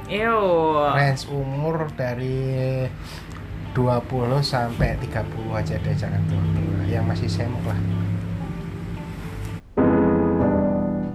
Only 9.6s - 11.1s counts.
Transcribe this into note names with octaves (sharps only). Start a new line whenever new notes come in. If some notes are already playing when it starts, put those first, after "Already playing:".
F2 C#3 E3 G#3 B3
E2 B2 G3 B3 D4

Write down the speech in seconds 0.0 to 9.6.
Yo range umur dari 20 sampai 30 aja deh jangan tua yang masih semuk lah.